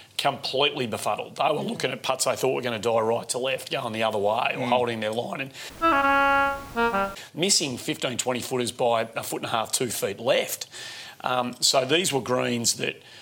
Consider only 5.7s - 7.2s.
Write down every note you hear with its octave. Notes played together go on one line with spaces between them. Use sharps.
E4
C#4
C#4
A#3
G3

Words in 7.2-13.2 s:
missing 15, 20 footers by a foot and a half, two feet left. Um, so these were greens that